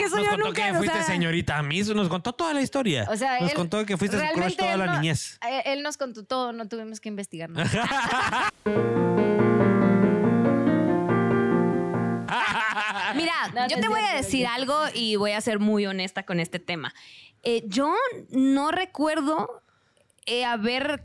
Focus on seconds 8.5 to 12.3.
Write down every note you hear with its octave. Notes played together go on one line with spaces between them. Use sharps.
G#3
A#2 A#3
F3
F3 G#3
A#2
A#2 G3
F3 G3
F3 G#3
A#2 A#3
A#2 C#4
F3 D#4
F3 F4
A#2 G4
A#2 G4
F3
F3
A#2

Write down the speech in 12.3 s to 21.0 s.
Mira, No, yo te voy a decir algo y voy a ser muy honesta con este tema. Eh, yo no recuerdo eh,